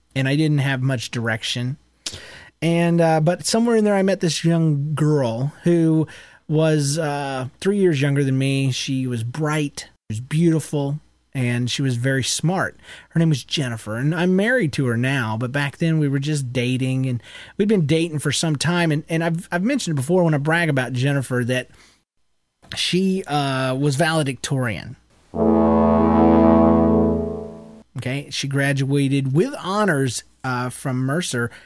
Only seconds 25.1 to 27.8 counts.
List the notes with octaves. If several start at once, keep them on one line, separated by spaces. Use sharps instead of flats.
E2 A3